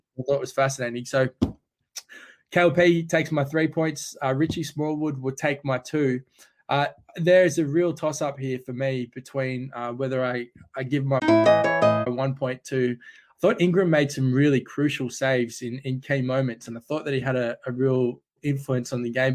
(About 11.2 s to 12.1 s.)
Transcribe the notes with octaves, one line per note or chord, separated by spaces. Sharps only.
D#4
A2 E4
E3 D#5
E3 C#5
A2 D#5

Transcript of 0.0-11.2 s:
I thought it was fascinating. So KLP takes my three points. Uh, Richie Smallwood would take my two. Uh, there's a real toss up here for me between uh, whether I, I give my